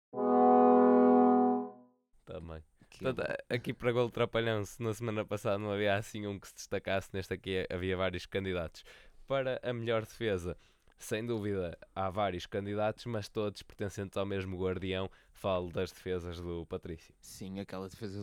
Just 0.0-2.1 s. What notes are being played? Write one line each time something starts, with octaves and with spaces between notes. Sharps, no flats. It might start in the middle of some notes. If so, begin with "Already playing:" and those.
B2 G#3 B3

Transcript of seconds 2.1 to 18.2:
também. Portanto, aqui para gol trapalhão, se na semana passada não havia assim um que se destacasse, neste aqui havia vários candidatos. Para a melhor defesa, sem dúvida, há vários candidatos, mas todos pertencentes ao mesmo guardião. Falo das defesas do Patrício. Sim, aquela defesa